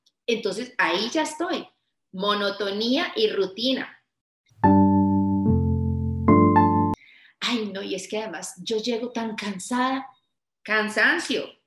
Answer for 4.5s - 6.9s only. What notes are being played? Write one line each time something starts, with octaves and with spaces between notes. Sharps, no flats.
G2 G3 D4 A5
F2 C3 A3
G2 F3 A3 D4 C6
A5